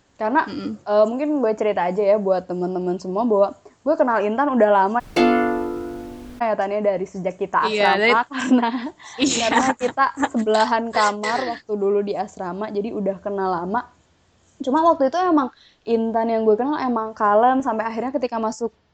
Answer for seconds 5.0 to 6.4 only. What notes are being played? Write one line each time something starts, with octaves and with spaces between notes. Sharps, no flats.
B3 D4 F4 A4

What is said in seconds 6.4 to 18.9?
ya Tania dari sejak kita iya, asrama iya, karena iya. karena kita sebelahan kamar waktu dulu di asrama jadi udah kenal lama cuma waktu itu emang Intan yang gue kenal emang kalem sampai akhirnya ketika masuk